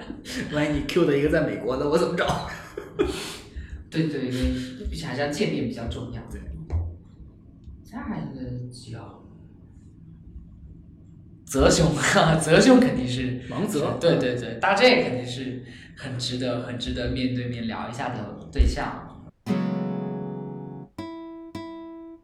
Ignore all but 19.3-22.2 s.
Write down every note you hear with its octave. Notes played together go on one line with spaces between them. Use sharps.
C#3 E3 F#3 G#3 A3 B3
E4
E4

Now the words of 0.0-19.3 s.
万一你 Q 的一个在美国的，我怎么找？对 对对，毕竟还是要见面比较重要。对。下一个集友，泽兄，泽兄肯定是王泽对对对，大 J 肯定是 很值得、很值得面对面聊一下的对象。